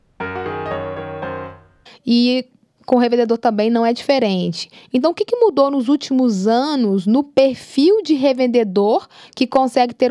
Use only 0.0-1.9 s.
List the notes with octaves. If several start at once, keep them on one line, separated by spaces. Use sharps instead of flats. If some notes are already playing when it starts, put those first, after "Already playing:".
F#2 A#4
F#4
D#3 G#4
D#5
F#2 C#5
D#3 C#5
F#2 C5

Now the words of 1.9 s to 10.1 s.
E com o revendedor também não é diferente. Então, o que, que mudou nos últimos anos no perfil de revendedor que consegue ter